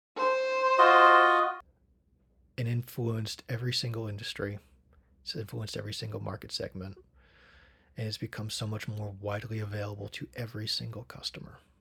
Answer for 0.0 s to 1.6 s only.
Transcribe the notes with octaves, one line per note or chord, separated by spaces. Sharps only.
C5
F4 F#4 D#5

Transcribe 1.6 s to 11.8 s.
and influenced every single industry. It's influenced every single market segment. And it's become so much more widely available to every single customer